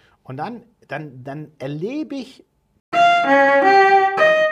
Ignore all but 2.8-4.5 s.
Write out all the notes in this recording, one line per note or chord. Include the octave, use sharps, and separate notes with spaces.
F5
C#4
G4
D#5